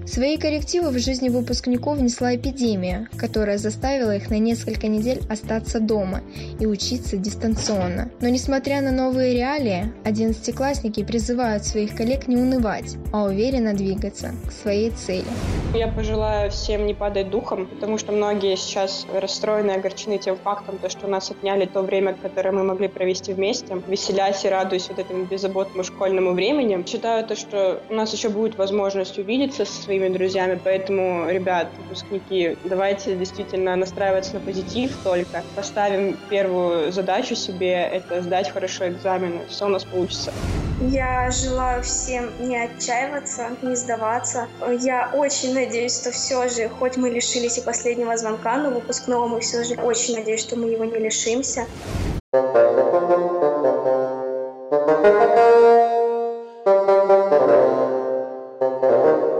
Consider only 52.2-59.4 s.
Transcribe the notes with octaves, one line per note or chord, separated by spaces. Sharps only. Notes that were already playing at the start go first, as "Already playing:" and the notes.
C3
A#2
C3
F3
F3
D3
C3
C3
D3
D#3
G#3
A#3
A#3
G3
G3
G3
D3
C3
A#2
C3
C3
C3
A#2
C3
D#3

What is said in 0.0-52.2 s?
Свои коррективы в жизни выпускников внесла эпидемия, которая заставила их на несколько недель остаться дома и учиться дистанционно. Но несмотря на новые реалии, одиннадцатиклассники призывают своих коллег не унывать, а уверенно двигаться к своей цели. Я пожелаю всем не падать духом, потому что многие сейчас расстроены и огорчены тем фактом, то, что у нас отняли то время, которое мы могли провести вместе, веселясь и радуясь вот этому беззаботному школьному времени. Считаю то, что у нас еще будет возможность увидеться со своими друзьями, поэтому, ребят, выпускники, давайте действительно настраиваться на позитив только. Поставим первую задачу себе, это сдать хорошо экзамены, все у нас получится. Я желаю всем не отчаиваться, не сдаваться. Я очень надеюсь, что все же, хоть мы лишились и последнего звонка, но выпускного мы все же очень надеюсь, что мы его не лишимся.